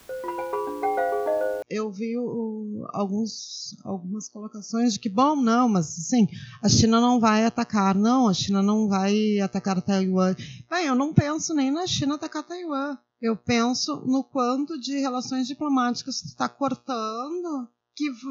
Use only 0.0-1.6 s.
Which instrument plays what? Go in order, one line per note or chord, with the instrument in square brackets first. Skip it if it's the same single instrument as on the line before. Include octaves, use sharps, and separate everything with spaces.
[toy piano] C5
F4 B5
C5 G#5
G#4 B5
D4
G#4 G5
C5 F5
G#4
D#4 D#5
C5